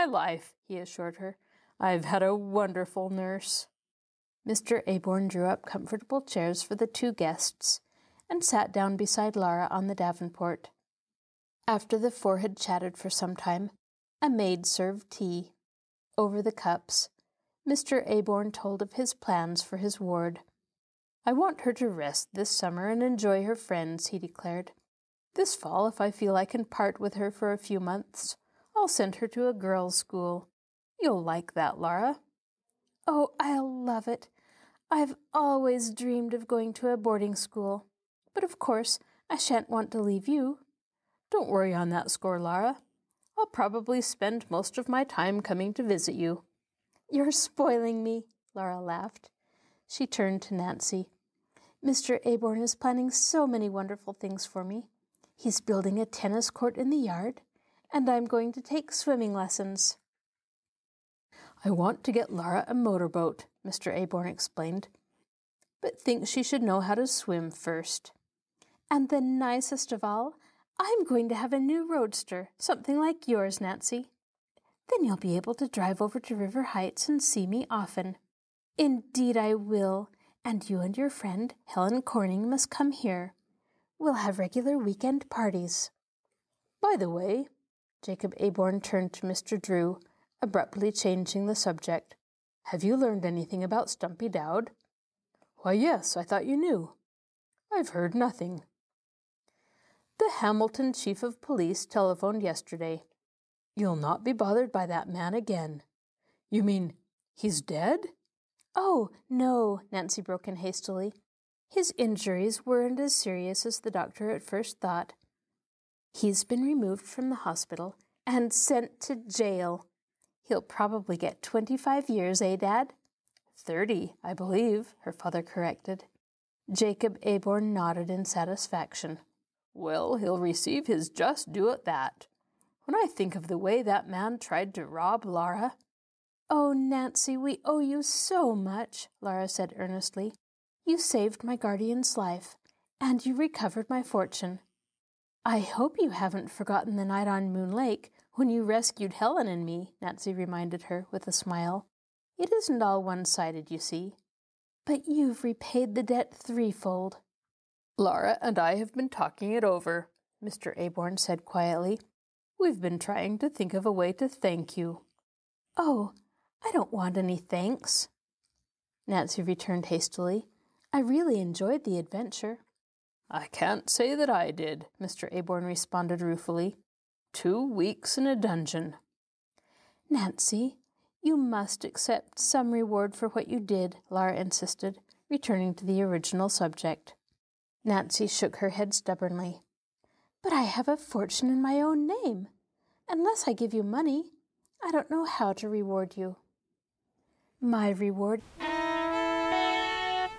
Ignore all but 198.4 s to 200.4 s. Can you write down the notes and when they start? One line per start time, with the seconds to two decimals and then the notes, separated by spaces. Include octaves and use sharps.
198.58 D#4 E4
199.10 A4
199.52 F#4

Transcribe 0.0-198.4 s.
life, he assured her. I've had a wonderful nurse. Mr. Aborn drew up comfortable chairs for the two guests and sat down beside Laura on the davenport. After the four had chatted for some time, a maid served tea. Over the cups, Mr. Aborn told of his plans for his ward. I want her to rest this summer and enjoy her friends, he declared. This fall, if I feel I can part with her for a few months, I'll send her to a girls' school. You'll like that, Laura. Oh, I'll love it. I've always dreamed of going to a boarding school. But of course, I shan't want to leave you. Don't worry on that score, Laura. I'll probably spend most of my time coming to visit you. You're spoiling me, Laura laughed. She turned to Nancy. Mr. Aborn is planning so many wonderful things for me. He's building a tennis court in the yard, and I'm going to take swimming lessons. I want to get Laura a motorboat, Mr. Aborn explained, but think she should know how to swim first. And the nicest of all, I'm going to have a new roadster, something like yours, Nancy. Then you'll be able to drive over to River Heights and see me often. Indeed, I will, and you and your friend, Helen Corning, must come here. We'll have regular weekend parties. By the way, Jacob Aborn turned to Mr. Drew, abruptly changing the subject. Have you learned anything about Stumpy Dowd? Why, yes, I thought you knew. I've heard nothing. The Hamilton chief of police telephoned yesterday. You'll not be bothered by that man again. You mean he's dead? Oh, no, Nancy broke in hastily. His injuries weren't as serious as the doctor at first thought. He's been removed from the hospital and sent to jail. He'll probably get 25 years, eh, Dad? Thirty, I believe, her father corrected. Jacob Aborn nodded in satisfaction. Well, he'll receive his just due at that. When I think of the way that man tried to rob Laura. Oh, Nancy, we owe you so much, Laura said earnestly. You saved my guardian's life, and you recovered my fortune. I hope you haven't forgotten the night on Moon Lake when you rescued Helen and me, Nancy reminded her with a smile. It isn't all one sided, you see. But you've repaid the debt threefold. Laura and I have been talking it over, Mr. Aborn said quietly. We've been trying to think of a way to thank you. Oh, I don't want any thanks. Nancy returned hastily. I really enjoyed the adventure. I can't say that I did, Mr. Aborn responded ruefully. Two weeks in a dungeon. Nancy, you must accept some reward for what you did, Laura insisted, returning to the original subject. Nancy shook her head stubbornly. But I have a fortune in my own name. Unless I give you money, I don't know how to reward you. My reward